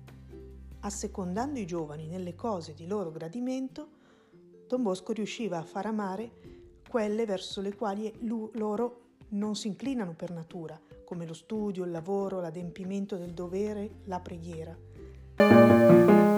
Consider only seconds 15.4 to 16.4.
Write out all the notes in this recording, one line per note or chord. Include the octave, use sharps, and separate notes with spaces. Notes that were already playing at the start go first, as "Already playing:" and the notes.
Already playing: G#3 D5
A#2
A#2
F3
G#3